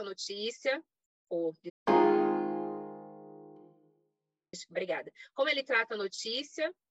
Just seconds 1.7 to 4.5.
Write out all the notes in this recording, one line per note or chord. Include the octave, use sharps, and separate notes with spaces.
D#3 G#3 C4 F4 G#4